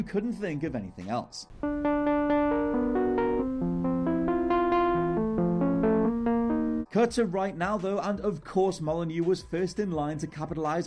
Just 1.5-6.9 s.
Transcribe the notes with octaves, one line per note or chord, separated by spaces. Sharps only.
D4
D4
D4
D4
A#4
B3
F#4
A#4
C4
F3
C4
E4
F4
F4
F4
E3
A3
F3
C#4
A3
A#3
A#3
D#4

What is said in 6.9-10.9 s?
Cut to right now though, and of course Molyneux was first in line to capitalize